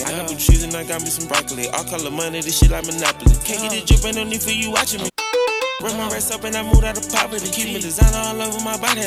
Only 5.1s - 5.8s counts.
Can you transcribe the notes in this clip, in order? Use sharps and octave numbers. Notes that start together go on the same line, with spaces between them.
A4
B4
A4
C5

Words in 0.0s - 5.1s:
I got blue cheese and I got me some broccoli. All color money, this shit like Monopoly. Can't get a drip, ain't no need for you watching me.